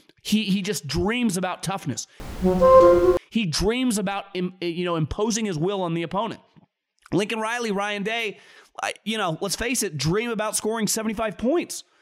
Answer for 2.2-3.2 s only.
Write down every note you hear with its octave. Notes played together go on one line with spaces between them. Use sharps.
F#3
C5
F4
F#4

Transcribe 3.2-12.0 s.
He dreams about you know imposing his will on the opponent. Lincoln Riley, Ryan Day, you know, let's face it, dream about scoring 75 points,